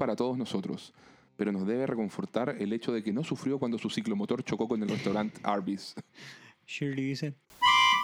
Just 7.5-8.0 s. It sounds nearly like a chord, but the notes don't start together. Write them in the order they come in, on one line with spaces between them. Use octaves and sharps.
B5 C6 D6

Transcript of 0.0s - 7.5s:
para todos nosotros, pero nos debe reconfortar el hecho de que no sufrió cuando su ciclomotor chocó con el restaurante Arby's. Shirley dice,